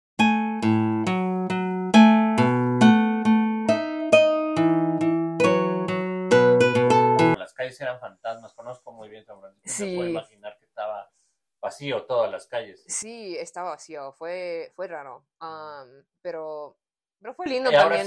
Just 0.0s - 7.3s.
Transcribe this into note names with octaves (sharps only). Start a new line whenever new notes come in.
A3 G#5
A2
F#3
F#3
A3 G#5
B2
A3 F#5
A3
D#4 E5
D#4 D#5
E3
E3
B4
F#3 C#5
F#3
B2 B4
B4
B2
A4
E3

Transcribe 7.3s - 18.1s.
Las calles eran fantasmas. Conozco muy bien San Francisco. Sí. Puedo imaginar que estaba vacío todas las calles. Sí, estaba vacío, fue, fue raro. Um, pero, pero fue lindo y ahora también.